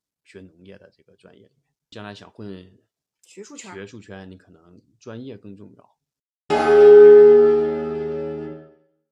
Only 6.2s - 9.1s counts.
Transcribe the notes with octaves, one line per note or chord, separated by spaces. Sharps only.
D#2 G#4